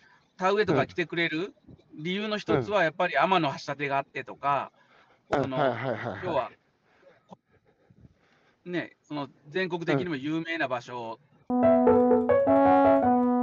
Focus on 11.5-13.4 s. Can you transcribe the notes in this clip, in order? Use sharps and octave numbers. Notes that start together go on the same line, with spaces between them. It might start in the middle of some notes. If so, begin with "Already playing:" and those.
Already playing: B3
E5
A4
B4
A4
C#5
C#4 E5
F#5
E5
B3 F#5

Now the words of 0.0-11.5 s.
田植えとか来てくれる理由の一つは、やっぱり天の橋立があってとか、その。要は、ね、その全国的にも有名な場所